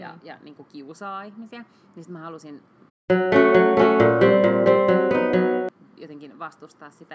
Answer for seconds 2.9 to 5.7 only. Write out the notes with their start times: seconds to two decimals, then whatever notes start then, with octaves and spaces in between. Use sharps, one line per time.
3.10 F#3
3.32 A3 C#4 F#4
3.54 F#3
3.77 A3 C#4 F#4
4.00 A#2
4.21 G3 C4
4.44 A#2
4.66 G3 C4
4.88 F#3
5.11 B3 D#4
5.33 F#3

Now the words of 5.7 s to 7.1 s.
jotenkin vastustaa sitä.